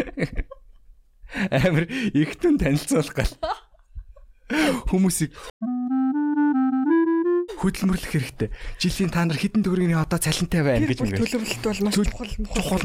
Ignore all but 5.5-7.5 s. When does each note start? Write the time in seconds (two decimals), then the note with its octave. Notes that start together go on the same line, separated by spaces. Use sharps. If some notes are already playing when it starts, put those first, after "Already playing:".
5.62 A3
5.66 B3
5.89 C4
6.13 D4
6.36 D4
6.53 C4
6.71 C4
6.85 D4
6.88 E4
7.06 E4
7.24 F4